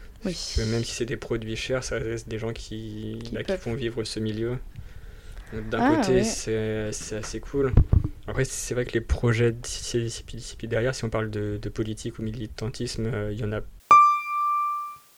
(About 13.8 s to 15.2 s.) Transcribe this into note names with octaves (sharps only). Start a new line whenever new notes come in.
D6